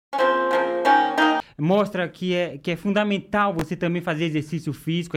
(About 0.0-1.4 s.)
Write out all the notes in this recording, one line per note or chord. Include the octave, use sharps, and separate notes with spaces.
C#4
C#3 F3 A#3 C4
C#3 F3 A#3
D#3 A#3 C#4
D#3 A#3 D#4